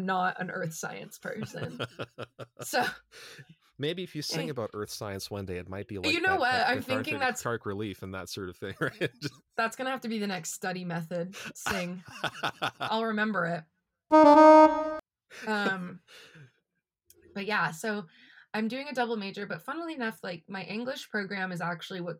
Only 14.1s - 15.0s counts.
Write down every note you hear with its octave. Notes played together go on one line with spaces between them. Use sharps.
D#4
D4
D#4